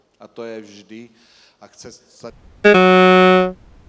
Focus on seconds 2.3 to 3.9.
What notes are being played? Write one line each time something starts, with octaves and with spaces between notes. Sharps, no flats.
G#3
F#3